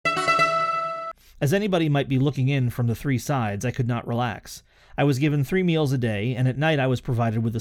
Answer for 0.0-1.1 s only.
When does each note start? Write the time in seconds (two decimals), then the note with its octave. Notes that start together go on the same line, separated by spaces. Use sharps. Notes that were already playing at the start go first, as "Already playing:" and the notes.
0.05 E5
0.16 F#4
0.28 E5
0.39 E5